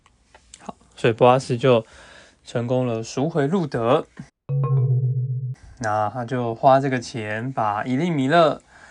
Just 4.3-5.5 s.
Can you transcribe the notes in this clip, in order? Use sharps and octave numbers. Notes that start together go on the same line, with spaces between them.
C#3
C3
B2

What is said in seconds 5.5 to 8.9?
那他就花这个钱把以利米勒。